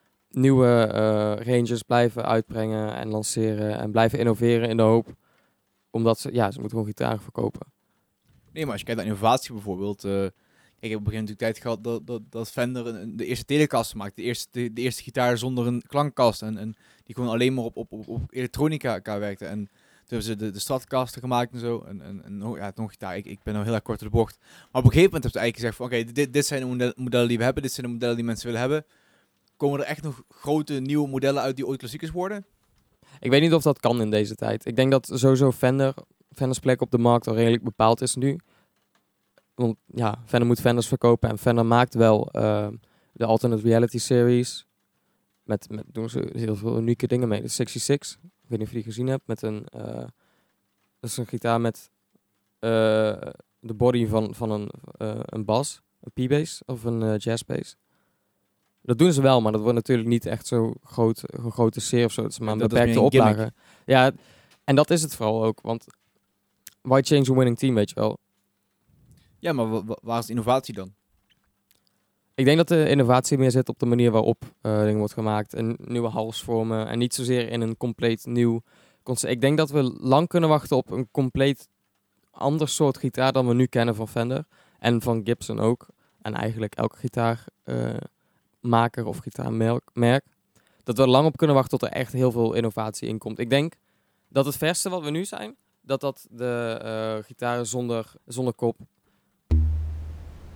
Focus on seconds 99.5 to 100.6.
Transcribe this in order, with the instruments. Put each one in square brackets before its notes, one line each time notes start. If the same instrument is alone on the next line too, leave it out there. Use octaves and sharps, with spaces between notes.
[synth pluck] D#2